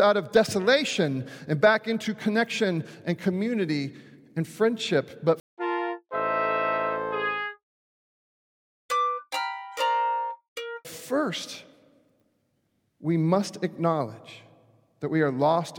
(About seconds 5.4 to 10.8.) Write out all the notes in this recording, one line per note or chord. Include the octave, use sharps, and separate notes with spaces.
F4 A#4 A5
A1 D#4 A4 C5 E5
G#4
B4 D6
G5 A#5 B5 F6
A#4 C5 D5 A#5
A#4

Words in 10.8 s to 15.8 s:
first, we must acknowledge that we are lost